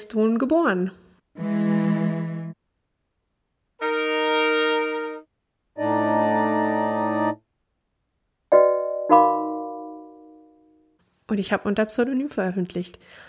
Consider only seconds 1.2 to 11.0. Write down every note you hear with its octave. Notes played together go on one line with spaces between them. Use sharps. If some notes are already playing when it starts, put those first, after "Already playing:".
E3 G#3
D#4 A#4
A2 D4 D#4 D5 D#5
F#4 B4 D5 D#5 G5
D#4 F#4 A#4 F5 B5 D6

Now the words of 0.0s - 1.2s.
Stone geboren.